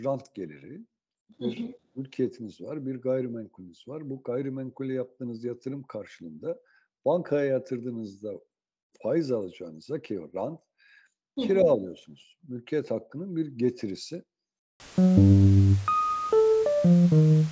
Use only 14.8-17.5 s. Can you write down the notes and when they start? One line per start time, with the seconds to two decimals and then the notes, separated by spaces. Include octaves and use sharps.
14.98 F#3
15.17 G2
15.88 D#6
16.33 A4
16.66 D5
16.84 F3
17.12 D#3